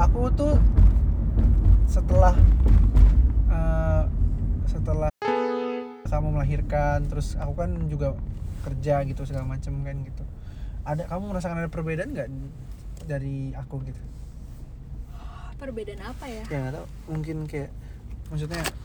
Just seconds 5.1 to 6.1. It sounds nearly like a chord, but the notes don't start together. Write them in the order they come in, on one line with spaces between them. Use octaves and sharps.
G#4 A4 B3